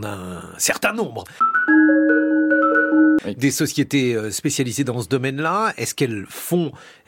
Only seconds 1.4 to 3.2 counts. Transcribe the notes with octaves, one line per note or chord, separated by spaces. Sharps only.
E6
F#6
D#4 G#6
C#5
A#4 F#6
D#4
C#5 F#6
E6
A#4 F#6
D#4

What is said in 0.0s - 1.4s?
a un certain nombre,